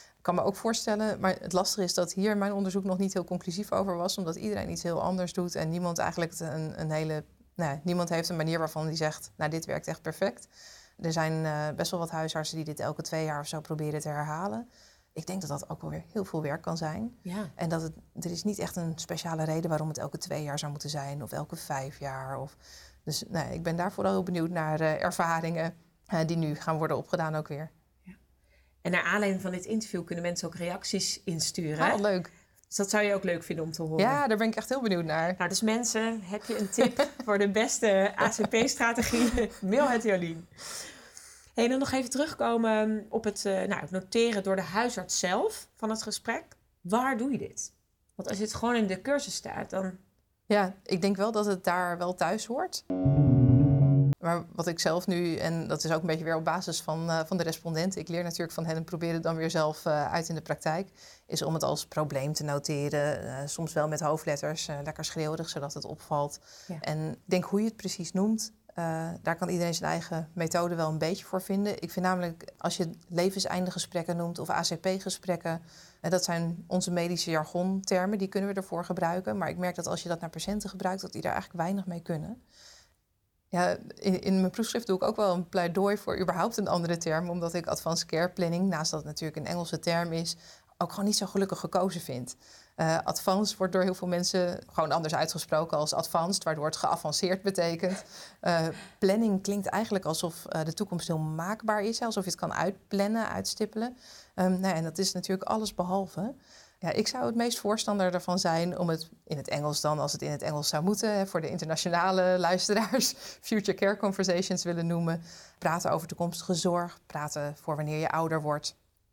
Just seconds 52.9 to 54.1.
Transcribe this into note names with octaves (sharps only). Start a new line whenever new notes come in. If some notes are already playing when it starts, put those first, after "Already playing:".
Already playing: F#2
C#3
D3
B2
B2
B2
D3
C#3
F#2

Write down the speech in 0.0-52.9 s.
Ik kan me ook voorstellen, maar het lastige is dat hier mijn onderzoek nog niet heel conclusief over was, omdat iedereen iets heel anders doet en niemand eigenlijk een, een hele nee, niemand heeft een manier waarvan die zegt, nou dit werkt echt perfect. Er zijn uh, best wel wat huisartsen die dit elke twee jaar of zo proberen te herhalen. Ik denk dat dat ook wel weer heel veel werk kan zijn. Ja. En dat het, er is niet echt een speciale reden waarom het elke twee jaar zou moeten zijn of elke vijf jaar. Of, dus nee, ik ben daar vooral heel benieuwd naar uh, ervaringen die nu gaan worden opgedaan ook weer. Ja. En naar aanleiding van dit interview kunnen mensen ook reacties insturen. Oh, leuk. Dus dat zou je ook leuk vinden om te horen. Ja, daar ben ik echt heel benieuwd naar. Nou, dus mensen, heb je een tip voor de beste ACP-strategie? Mail het Jolien. Hey, dan nog even terugkomen op het, uh, nou, het noteren door de huisarts zelf van het gesprek. Waar doe je dit? Want als je het gewoon in de cursus staat, dan ja, ik denk wel dat het daar wel thuis hoort.